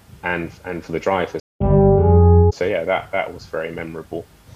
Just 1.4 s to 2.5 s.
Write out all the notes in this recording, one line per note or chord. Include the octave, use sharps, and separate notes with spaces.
G1 G3
F2 G#4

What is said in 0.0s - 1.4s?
and and for the driver.